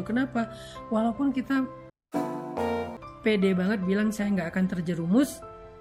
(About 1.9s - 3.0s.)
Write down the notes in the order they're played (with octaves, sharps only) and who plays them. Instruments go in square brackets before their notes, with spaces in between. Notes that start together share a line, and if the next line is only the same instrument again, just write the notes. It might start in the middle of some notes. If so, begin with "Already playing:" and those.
[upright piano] D3 F3 B3 [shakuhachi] E5
[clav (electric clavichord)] F2 [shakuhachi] A#3 [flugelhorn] A#4